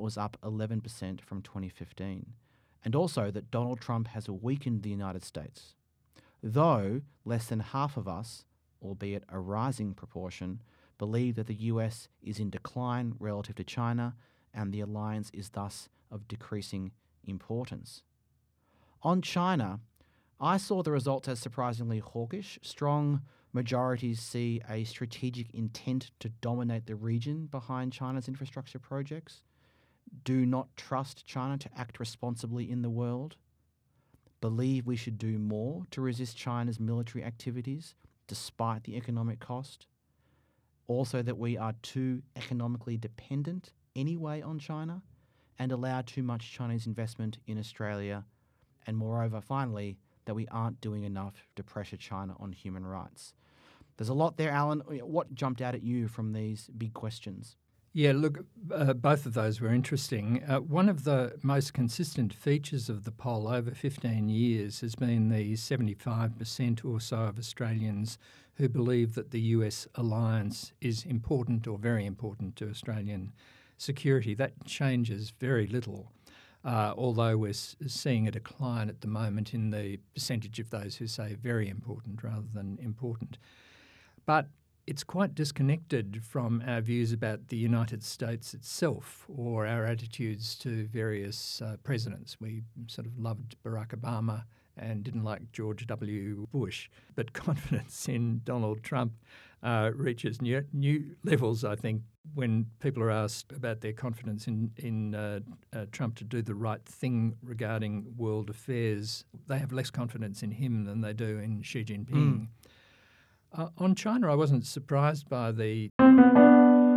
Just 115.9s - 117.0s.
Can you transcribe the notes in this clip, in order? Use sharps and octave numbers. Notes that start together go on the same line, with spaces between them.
C4
B3
B3 D4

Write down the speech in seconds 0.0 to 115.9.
was up 11% from 2015. And also that Donald Trump has weakened the United States. Though less than half of us, albeit a rising proportion, believe that the US is in decline relative to China and the alliance is thus of decreasing importance. On China, I saw the results as surprisingly hawkish. Strong majorities see a strategic intent to dominate the region behind China's infrastructure projects, do not trust China to act responsibly in the world, believe we should do more to resist China's military activities despite the economic cost, also, that we are too economically dependent anyway on China and allow too much Chinese investment in Australia. And moreover, finally, that we aren't doing enough to pressure China on human rights. There's a lot there, Alan. What jumped out at you from these big questions? Yeah, look, uh, both of those were interesting. Uh, one of the most consistent features of the poll over 15 years has been the 75% or so of Australians who believe that the US alliance is important or very important to Australian security. That changes very little. Uh, although we're seeing a decline at the moment in the percentage of those who say very important rather than important. But it's quite disconnected from our views about the United States itself or our attitudes to various uh, presidents. We sort of loved Barack Obama and didn't like George W. Bush, but confidence in Donald Trump uh, reaches new, new levels, I think, when people are asked about their confidence in, in uh, uh, Trump to do the right thing regarding world affairs, they have less confidence in him than they do in Xi Jinping. Mm. Uh, on China, I wasn't surprised by the